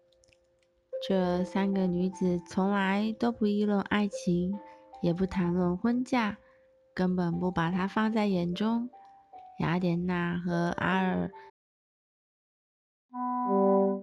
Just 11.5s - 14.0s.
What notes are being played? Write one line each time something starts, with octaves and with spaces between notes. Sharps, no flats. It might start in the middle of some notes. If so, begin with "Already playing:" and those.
B3
G3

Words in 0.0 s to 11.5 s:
这三个女子从来都不议论爱情，也不谈论婚嫁，根本不把她放在眼中。雅典娜和阿尔